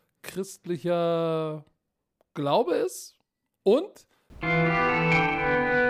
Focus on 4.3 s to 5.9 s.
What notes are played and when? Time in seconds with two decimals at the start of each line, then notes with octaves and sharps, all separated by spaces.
4.43 E3 F4
4.66 B3 G4
4.89 E3 A4
5.12 D3 G5
5.35 B3
5.58 B3